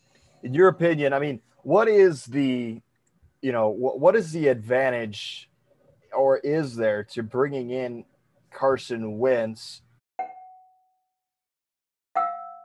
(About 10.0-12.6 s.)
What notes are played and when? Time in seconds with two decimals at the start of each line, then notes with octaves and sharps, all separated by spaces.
10.19 F#5
12.15 F5 F#5 E6